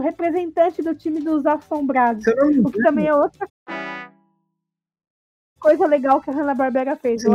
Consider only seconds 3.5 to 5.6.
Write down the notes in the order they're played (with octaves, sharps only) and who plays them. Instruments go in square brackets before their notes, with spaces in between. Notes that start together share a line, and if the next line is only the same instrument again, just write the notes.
[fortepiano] E3 G3 C#4 E4 [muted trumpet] B3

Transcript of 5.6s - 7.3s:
coisa legal que a Hanna-Barbera fez. Sim. Eu